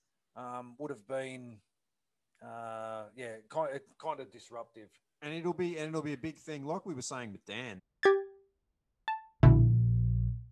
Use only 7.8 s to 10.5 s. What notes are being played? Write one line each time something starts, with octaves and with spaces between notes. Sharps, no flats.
G4 G#6 A6
A5
A#1 B2 D3 E4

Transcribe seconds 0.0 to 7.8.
um, would have been, uh, yeah, kind of, kind of disruptive. And it'll be and it'll be a big thing, like we were saying with Dan.